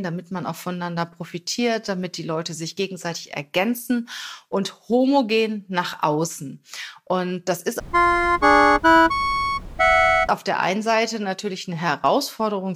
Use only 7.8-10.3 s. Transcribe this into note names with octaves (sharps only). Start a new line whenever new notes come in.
F4 C6
D4 G#4 C#6
E4 F#6
C#6
E5 F#5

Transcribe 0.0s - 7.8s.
damit man auch voneinander profitiert, damit die Leute sich gegenseitig ergänzen und homogen nach außen. Und das ist